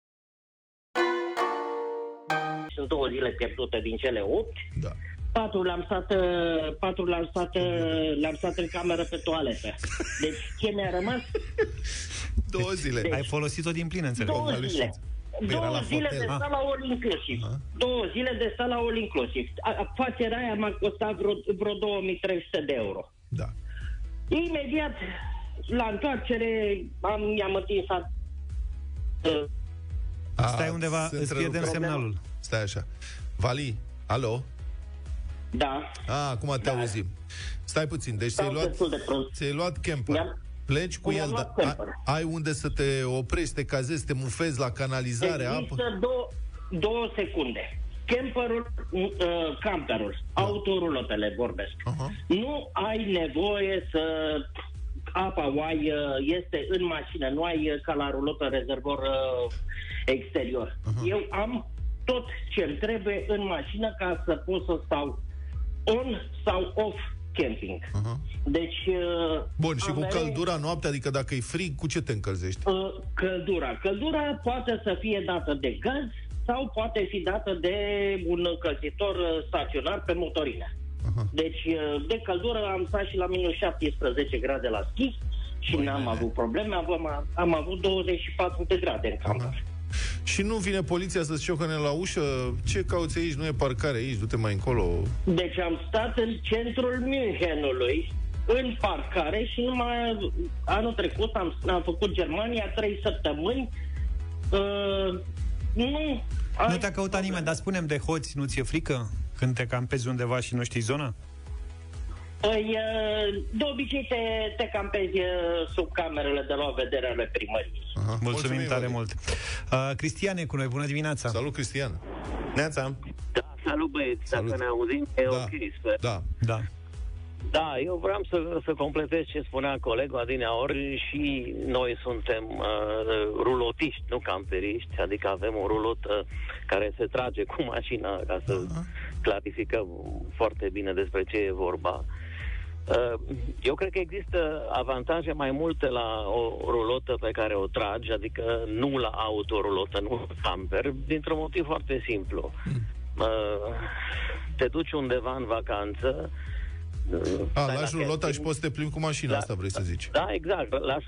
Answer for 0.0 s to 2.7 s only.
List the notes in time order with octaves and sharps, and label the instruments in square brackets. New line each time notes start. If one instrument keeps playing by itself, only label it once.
[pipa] B3 F4 B4
[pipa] A#3 D4 F#4 [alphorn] A#4
[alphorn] D#3 [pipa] D#4 D#5 G5